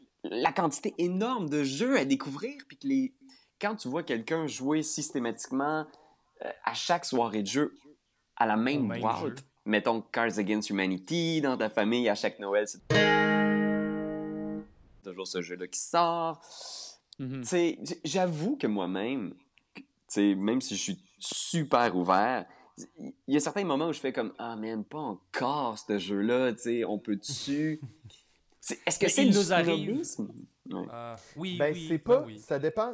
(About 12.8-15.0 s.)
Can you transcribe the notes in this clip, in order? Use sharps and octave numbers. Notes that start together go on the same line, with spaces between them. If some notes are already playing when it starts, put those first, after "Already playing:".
D#3 G#3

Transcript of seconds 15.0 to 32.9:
toujours ce jeu-là qui sort. Tu sais, j- j'avoue que moi-même, même si je suis super ouvert, il y a certains moments où je fais comme ah man pas encore ce jeu-là, tu sais, on peut dessus. Est-ce que c'est du nous arrive. snobisme? Ouais. Ah, oui, Ben, oui, c'est ben pas. oui. Ça dépend.